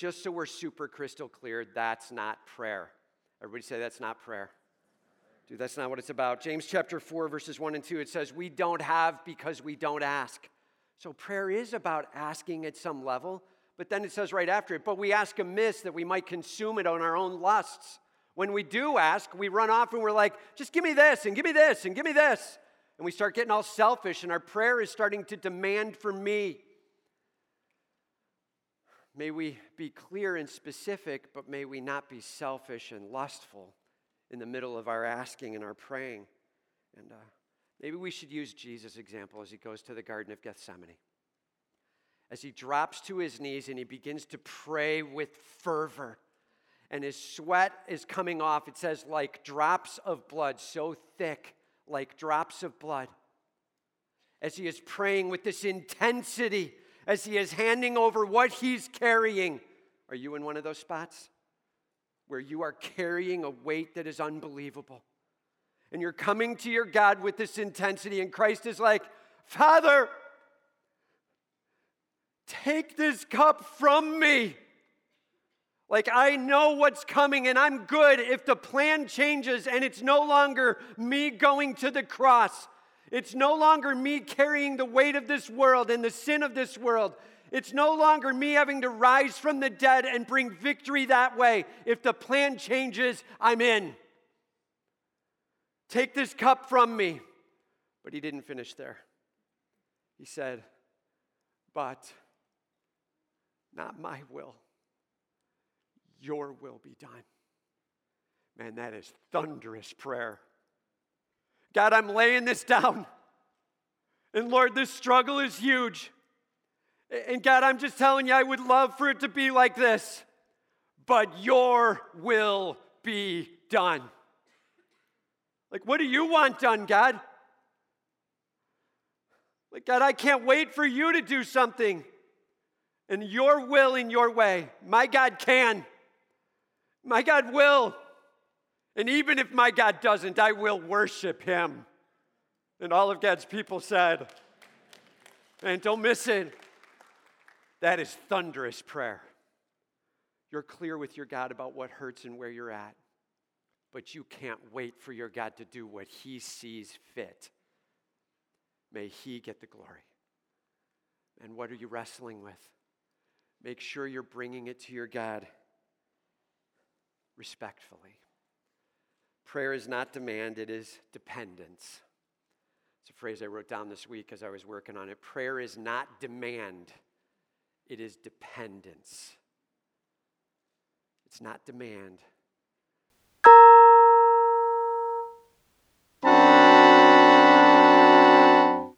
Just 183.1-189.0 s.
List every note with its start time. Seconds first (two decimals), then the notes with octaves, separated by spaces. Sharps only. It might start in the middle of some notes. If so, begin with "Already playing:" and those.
183.44 A#4 A#5 E6 G#6
186.25 F#2 C4 D4 F#4 A5 B5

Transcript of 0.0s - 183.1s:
just so we're super crystal clear, that's not prayer. Everybody say that's not prayer. Dude, that's not what it's about. James chapter 4, verses 1 and 2, it says, We don't have because we don't ask. So prayer is about asking at some level, but then it says right after it, but we ask amiss that we might consume it on our own lusts. When we do ask, we run off and we're like, just give me this and give me this and give me this. And we start getting all selfish, and our prayer is starting to demand for me. May we be clear and specific, but may we not be selfish and lustful in the middle of our asking and our praying. And uh, maybe we should use Jesus' example as he goes to the Garden of Gethsemane. As he drops to his knees and he begins to pray with fervor, and his sweat is coming off, it says, like drops of blood, so thick, like drops of blood. As he is praying with this intensity, as he is handing over what he's carrying. Are you in one of those spots? Where you are carrying a weight that is unbelievable. And you're coming to your God with this intensity, and Christ is like, Father, take this cup from me. Like, I know what's coming and I'm good if the plan changes and it's no longer me going to the cross. It's no longer me carrying the weight of this world and the sin of this world. It's no longer me having to rise from the dead and bring victory that way. If the plan changes, I'm in. Take this cup from me. But he didn't finish there. He said, But not my will your will be done. Man, that is thunderous prayer. God, I'm laying this down. And Lord, this struggle is huge. And God, I'm just telling you, I would love for it to be like this, but your will be done. Like, what do you want done, God? Like, God, I can't wait for you to do something in your will, in your way. My God can. My God will. And even if my God doesn't, I will worship him. And all of God's people said, and don't miss it. That is thunderous prayer. You're clear with your God about what hurts and where you're at, but you can't wait for your God to do what he sees fit. May he get the glory. And what are you wrestling with? Make sure you're bringing it to your God respectfully. Prayer is not demand, it is dependence. It's a phrase I wrote down this week as I was working on it. Prayer is not demand, it is dependence. It's not demand,